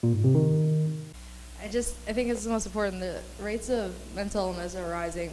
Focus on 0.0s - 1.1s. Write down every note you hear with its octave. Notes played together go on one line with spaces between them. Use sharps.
A#2
G#2
C3
D#3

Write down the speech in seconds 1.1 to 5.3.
I just, I think it's the most important. The rates of mental illness are rising.